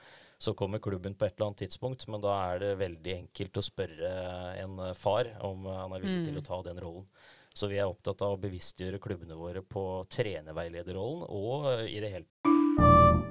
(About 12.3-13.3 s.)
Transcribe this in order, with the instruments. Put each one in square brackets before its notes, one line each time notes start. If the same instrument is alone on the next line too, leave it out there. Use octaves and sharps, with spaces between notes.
[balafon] D4 E4
[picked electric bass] E1 A#1 [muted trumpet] D5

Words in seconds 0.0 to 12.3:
så kommer klubben på et eller annet tidspunkt, men da er det veldig enkelt å spørre en far om han er villig mm. til å ta den rollen. Så vi er opptatt av å bevisstgjøre klubbene våre på trenerveilederrollen, og i det hele